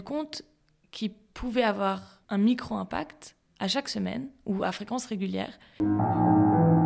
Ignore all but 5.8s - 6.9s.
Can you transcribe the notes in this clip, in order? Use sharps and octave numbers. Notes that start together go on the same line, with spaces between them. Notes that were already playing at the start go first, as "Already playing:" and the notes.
Already playing: G#2
A#1
G#2
E3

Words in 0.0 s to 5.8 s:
compte qu'il pouvait avoir un micro-impact à chaque semaine ou à fréquence régulière